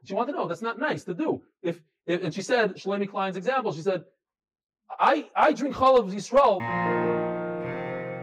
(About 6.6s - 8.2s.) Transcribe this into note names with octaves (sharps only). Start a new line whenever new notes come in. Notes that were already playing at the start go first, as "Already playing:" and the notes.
Already playing: A#2
F3
D#3
D#3
C3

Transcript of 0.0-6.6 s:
She wanted to know, that's not nice to do. If, if and she said, Shlomi Klein's example, she said, I, I drink chalav Yisrael.